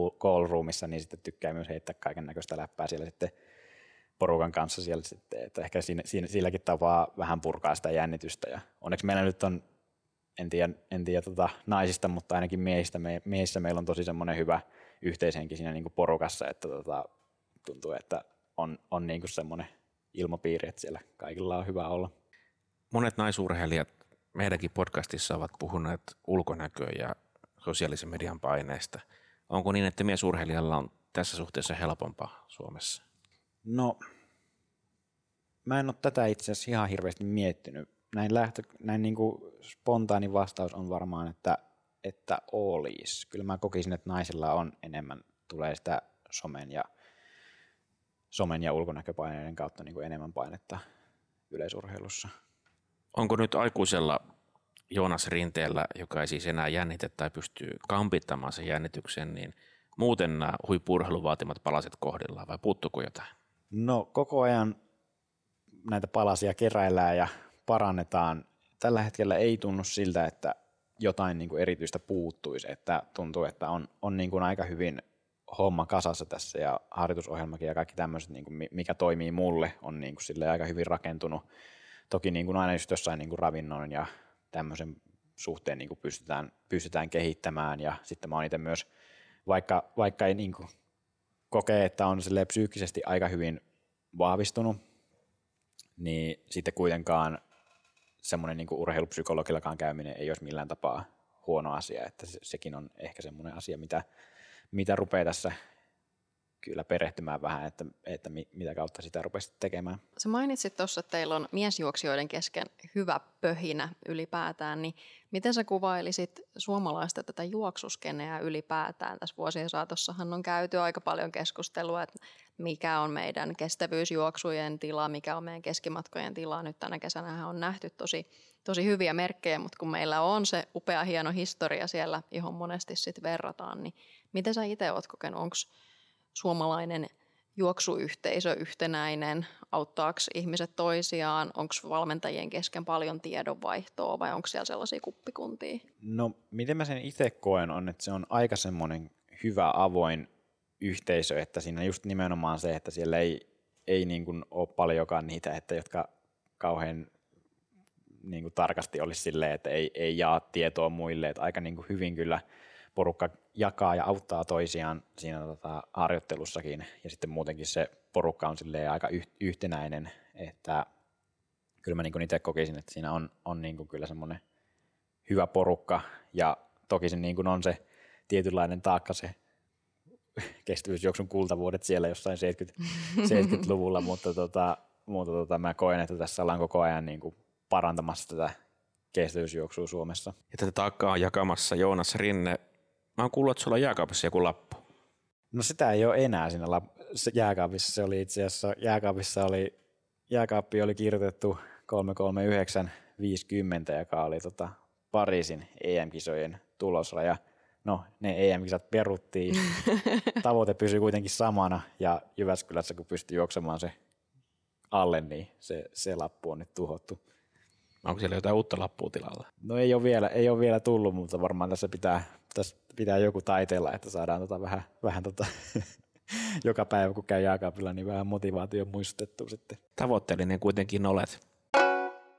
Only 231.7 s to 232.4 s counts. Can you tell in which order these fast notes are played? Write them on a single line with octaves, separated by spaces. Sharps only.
C#4 B4 F#4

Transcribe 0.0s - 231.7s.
call roomissa, niin sitten tykkää myös heittää kaiken näköistä läppää siellä sitten porukan kanssa siellä sitten, että ehkä siinä, siinä, silläkin tapaa vähän purkaa sitä jännitystä ja onneksi meillä nyt on, en tiedä, en tiedä tota, naisista, mutta ainakin miehistä, me, miehissä meillä on tosi semmoinen hyvä yhteishenki siinä niin kuin porukassa, että tota, tuntuu, että on, on niin kuin semmoinen ilmapiiri, että siellä kaikilla on hyvä olla monet naisurheilijat meidänkin podcastissa ovat puhuneet ulkonäköä ja sosiaalisen median paineista. Onko niin, että miesurheilijalla on tässä suhteessa helpompaa Suomessa? No, mä en ole tätä itse asiassa ihan hirveästi miettinyt. Näin, lähtö, näin niin kuin spontaani vastaus on varmaan, että, että olisi. Kyllä mä kokisin, että naisilla on enemmän, tulee sitä somen ja, somen ja ulkonäköpaineiden kautta niin kuin enemmän painetta yleisurheilussa. Onko nyt aikuisella Joonas Rinteellä, joka ei siis enää jännitä tai pystyy kampittamaan sen jännityksen, niin muuten nämä huippurheilun palaset kohdillaan vai puuttuuko jotain? No koko ajan näitä palasia keräillään ja parannetaan. Tällä hetkellä ei tunnu siltä, että jotain niin kuin erityistä puuttuisi, että tuntuu, että on, on niin kuin aika hyvin homma kasassa tässä ja harjoitusohjelmakin ja kaikki tämmöiset, niin kuin mikä toimii mulle, on niin kuin aika hyvin rakentunut. Toki niin kuin aina just jossain niin kuin ravinnon ja tämmöisen suhteen niin kuin pystytään, pystytään kehittämään ja sitten mä oon itse myös, vaikka, vaikka ei niin kuin kokee, että on psyykkisesti aika hyvin vahvistunut, niin sitten kuitenkaan semmoinen niin kuin urheilupsykologillakaan käyminen ei olisi millään tapaa huono asia, että sekin on ehkä semmoinen asia, mitä, mitä rupeaa tässä kyllä perehtymään vähän, että, että mitä kautta sitä rupesi tekemään. Sä mainitsit tuossa, että teillä on miesjuoksijoiden kesken hyvä pöhinä ylipäätään, niin miten sä kuvailisit suomalaista tätä juoksuskeneä ylipäätään? Tässä vuosien saatossahan on käyty aika paljon keskustelua, että mikä on meidän kestävyysjuoksujen tila, mikä on meidän keskimatkojen tila. Nyt tänä kesänä on nähty tosi, tosi hyviä merkkejä, mutta kun meillä on se upea hieno historia siellä, johon monesti sitten verrataan, niin miten sä itse oot kokenut, onko suomalainen juoksuyhteisö yhtenäinen, auttaako ihmiset toisiaan, onko valmentajien kesken paljon tiedonvaihtoa vai onko siellä sellaisia kuppikuntia? No miten mä sen itse koen on, että se on aika semmoinen hyvä avoin yhteisö, että siinä just nimenomaan se, että siellä ei, ei niin kuin ole paljonkaan niitä, että jotka kauhean niin kuin tarkasti olisi silleen, että ei, ei jaa tietoa muille, että aika niin kuin hyvin kyllä– porukka jakaa ja auttaa toisiaan siinä tota, harjoittelussakin. Ja sitten muutenkin se porukka on aika yhtenäinen, että kyllä mä niin itse kokisin, että siinä on, on niin kyllä semmoinen hyvä porukka. Ja toki se niin on se tietynlainen taakka se kestävyysjuoksun kultavuodet siellä jossain 70, 70-luvulla, mutta, tota, mutta tota, mä koen, että tässä ollaan koko ajan niin kuin parantamassa tätä kestävyysjuoksua Suomessa. Ja tätä taakkaa on jakamassa Joonas Rinne, Mä oon kuullut, että sulla on jääkaapissa joku lappu. No sitä ei ole enää siinä lap- jääkaapissa. Se oli itse asiassa, jääkaapissa oli, jääkaappi oli kirjoitettu 33950, joka oli tota Pariisin EM-kisojen tulosraja. No, ne EM-kisat peruttiin. Tavoite pysyi kuitenkin samana ja Jyväskylässä, kun pystyi juoksemaan se alle, niin se, se lappu on nyt tuhottu. Onko siellä jotain uutta lappua tilalla? No ei ole vielä, ei ole vielä tullut, mutta varmaan tässä pitää, tässä pitää joku taiteella, että saadaan tota vähän, vähän tota, joka päivä kun käy jääkaapilla, niin vähän motivaatio muistettu sitten. Tavoitteellinen kuitenkin olet.